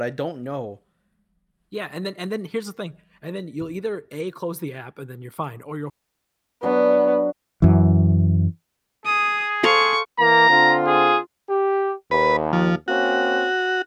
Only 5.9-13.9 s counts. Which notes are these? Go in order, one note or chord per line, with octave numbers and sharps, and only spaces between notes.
F#3 B3 D4
F#2 E3
G#4 D#6
A4 C5 F5 C#6
E3 A#3 A#5
D3 C4 F4
G#4
G4
D#2 B4
F3
A#3 C4 C#4 F#4